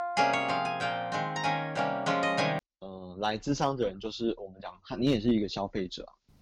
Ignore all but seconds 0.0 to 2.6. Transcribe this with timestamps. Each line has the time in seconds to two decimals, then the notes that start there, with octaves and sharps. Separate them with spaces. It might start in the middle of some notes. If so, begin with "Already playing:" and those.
Already playing: F4
0.17 C3 G3 A#3 C#4 G#4
0.33 C#5
0.48 F3 C4 F5
0.65 G#5
0.80 A#2 F3 A#3 G5
1.12 D#3 G#3 C4
1.36 A#5
1.44 D#3 A#3 C#4 G#5
1.75 C3 G3 A#3 C#4
2.06 F3 G#3 C#4
2.23 D#5
2.37 C3 D#3 G3 G#5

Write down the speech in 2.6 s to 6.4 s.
呃，来智商的人就是我们讲，你也是一个消费者，